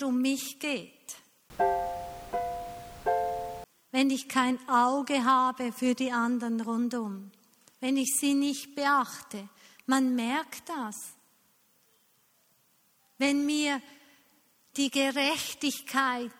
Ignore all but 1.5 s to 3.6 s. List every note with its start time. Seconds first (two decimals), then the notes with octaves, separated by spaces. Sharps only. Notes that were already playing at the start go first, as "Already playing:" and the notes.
1.59 G4 C5 F5 A5
2.33 B4 F5 B5
3.06 A4 C5 F5 A5